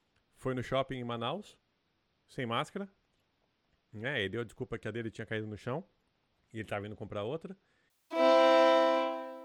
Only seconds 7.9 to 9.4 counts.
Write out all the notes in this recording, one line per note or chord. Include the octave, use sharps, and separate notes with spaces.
C4 E4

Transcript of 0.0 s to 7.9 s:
foi no shopping em Manaus sem máscara. Né? Ele deu a desculpa que a dele tinha caído no chão e ele estava indo comprar outra